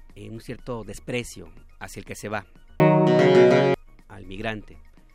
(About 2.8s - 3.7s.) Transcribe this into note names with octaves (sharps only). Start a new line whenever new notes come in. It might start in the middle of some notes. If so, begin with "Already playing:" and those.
Already playing: D#3 F#3
B2
C#3
B2
C#3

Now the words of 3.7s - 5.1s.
al migrante,